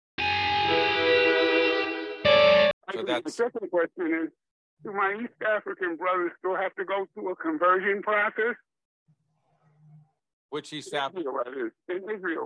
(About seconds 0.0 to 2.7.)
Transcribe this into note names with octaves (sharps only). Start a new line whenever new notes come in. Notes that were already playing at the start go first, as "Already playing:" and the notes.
G4 G#5
E4 G#4 B4
G#3 A4 C#5 D5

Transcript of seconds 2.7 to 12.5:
I so agree. The second question is do my East African brothers still have to go through a conversion process? Which East African? Israel, in Israel.